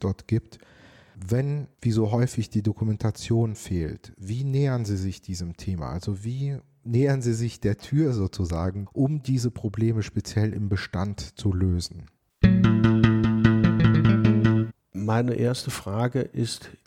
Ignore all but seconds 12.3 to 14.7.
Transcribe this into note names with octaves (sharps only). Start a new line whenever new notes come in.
A2 F#3
A2
A2
A2
A2
A2
A2 F3
E3
A2
D#3
A2 G3
A2 G#3
A2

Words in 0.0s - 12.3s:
dort gibt. Wenn, wie so häufig, die Dokumentation fehlt, wie nähern Sie sich diesem Thema? Also wie nähern Sie sich der Tür sozusagen, um diese Probleme speziell im Bestand zu lösen?